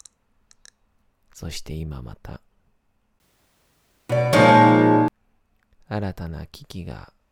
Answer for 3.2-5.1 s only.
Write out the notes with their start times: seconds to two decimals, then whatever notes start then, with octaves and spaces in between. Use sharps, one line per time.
4.09 B2 D5
4.33 A#2 F3 G#3 D#4 C#5